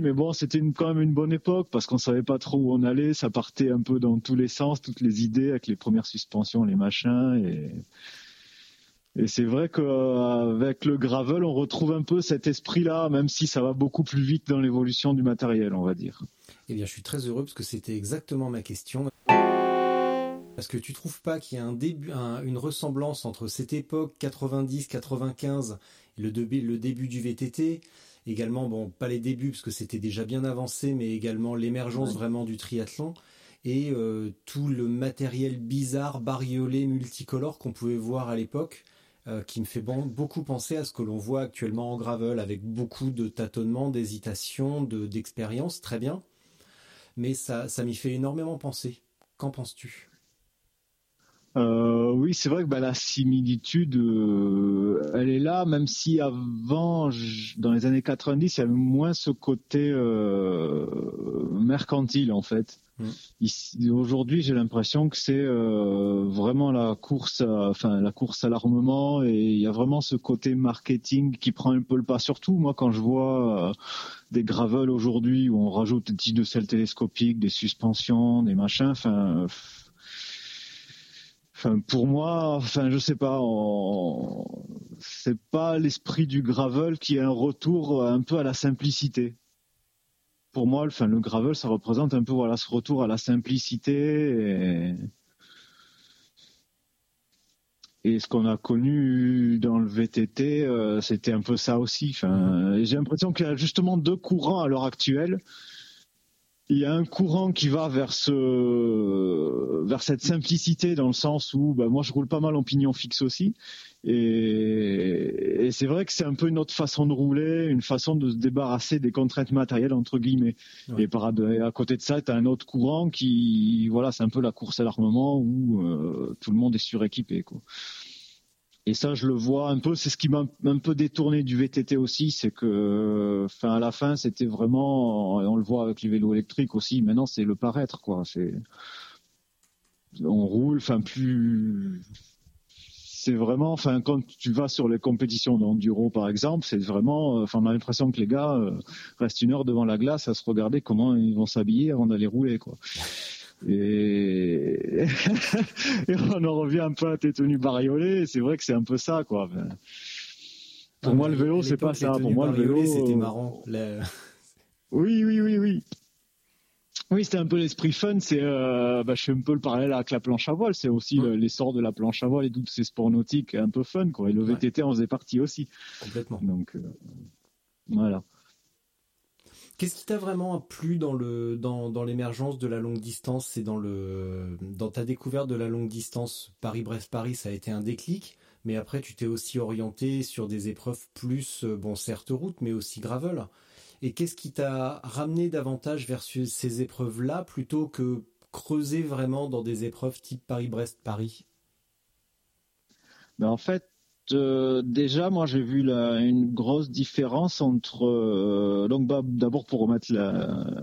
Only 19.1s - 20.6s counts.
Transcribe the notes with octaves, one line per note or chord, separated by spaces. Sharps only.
F3 G#3 C4 F#4 D5 A5 B6